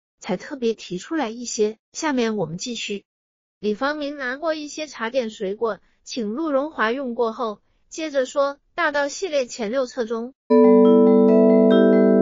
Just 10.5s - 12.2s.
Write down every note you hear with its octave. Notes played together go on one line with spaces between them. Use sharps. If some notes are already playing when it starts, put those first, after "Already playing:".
Already playing: B3 A4 D5
G3
E4
G3
B3 B4 E5
G3
E4 G4
G3